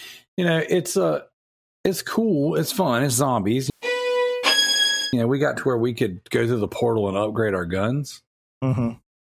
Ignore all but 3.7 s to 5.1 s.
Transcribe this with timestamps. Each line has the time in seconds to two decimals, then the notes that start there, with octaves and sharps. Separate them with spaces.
3.84 B4
4.44 G#6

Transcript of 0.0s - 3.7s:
you know, it's uh it's cool, it's fun, it's zombies.